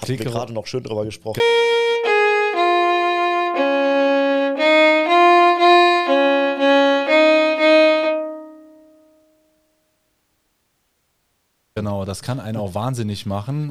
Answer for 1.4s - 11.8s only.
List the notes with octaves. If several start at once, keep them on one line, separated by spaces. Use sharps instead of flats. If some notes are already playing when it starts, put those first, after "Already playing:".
Already playing: A#4
G#4
F4
C#4
D#4
F4
F4
C#4
C#4
D#4
D#4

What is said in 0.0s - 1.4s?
Haben wir gerade noch schön drüber gesprochen.